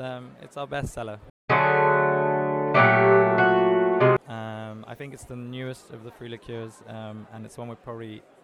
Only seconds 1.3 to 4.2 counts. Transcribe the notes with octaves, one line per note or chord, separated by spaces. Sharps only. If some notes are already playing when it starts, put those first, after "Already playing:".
D3 F#3 A3 G#4
A#2 F#3 A3 G4
F#4
C3 F3 G#3